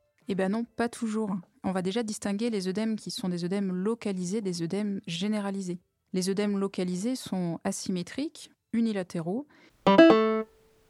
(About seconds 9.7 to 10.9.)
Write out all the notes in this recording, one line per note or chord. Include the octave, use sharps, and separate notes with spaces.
G3
E4
A3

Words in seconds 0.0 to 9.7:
Eh bien non, pas toujours. On va déjà distinguer les œdèmes qui sont des œdèmes localisés des œdèmes généralisés. Les œdèmes localisés sont asymétriques, unilatéraux,